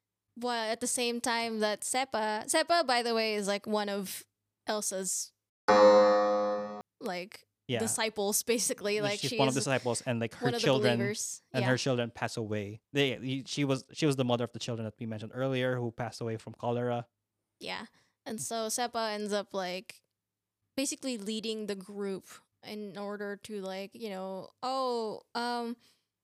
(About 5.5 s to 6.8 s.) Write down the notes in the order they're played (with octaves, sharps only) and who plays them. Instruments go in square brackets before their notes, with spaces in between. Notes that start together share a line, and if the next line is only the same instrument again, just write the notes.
[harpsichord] G#2